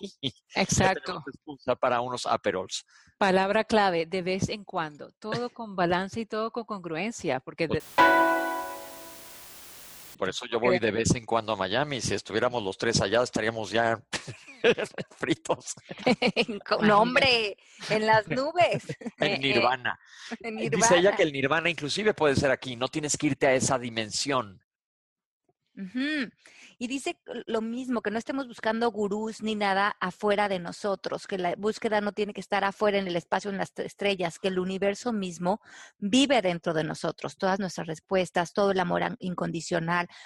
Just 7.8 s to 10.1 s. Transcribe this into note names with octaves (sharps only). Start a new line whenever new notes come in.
C#4 E4 F#4 B4